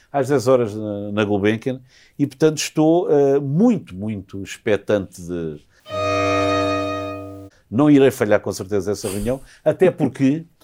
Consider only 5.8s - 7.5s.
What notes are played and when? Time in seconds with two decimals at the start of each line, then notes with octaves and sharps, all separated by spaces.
5.90 G2 D#5